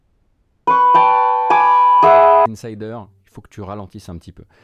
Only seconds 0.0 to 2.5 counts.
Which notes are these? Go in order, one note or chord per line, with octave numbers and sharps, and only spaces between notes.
B4 C#6
B4 G5 A5
G#5 B5 D6
G#4 D#5 E5 F#5